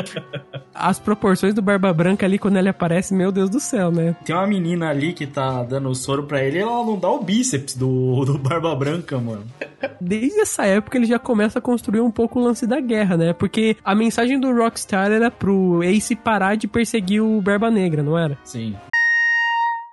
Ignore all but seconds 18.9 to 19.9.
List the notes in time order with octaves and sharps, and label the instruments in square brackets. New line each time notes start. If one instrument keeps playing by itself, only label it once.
[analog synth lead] A#5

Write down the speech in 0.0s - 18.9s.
As proporções do Barba Branca ali, quando ele aparece, meu Deus do céu, né? Tem uma menina ali que tá dando o soro pra ele e ela não dá o bíceps do, do Barba Branca, mano. Desde essa época ele já começa a construir um pouco o lance da guerra, né? Porque a mensagem do Rockstar era pro Ace parar de perseguir o Barba Negra, não era? Sim.